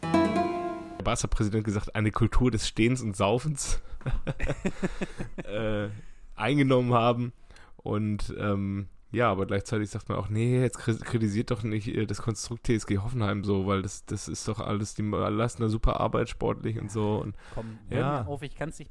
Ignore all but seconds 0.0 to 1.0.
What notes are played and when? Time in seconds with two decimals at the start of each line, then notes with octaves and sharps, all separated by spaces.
0.03 E3
0.14 E4
0.25 A3
0.36 F4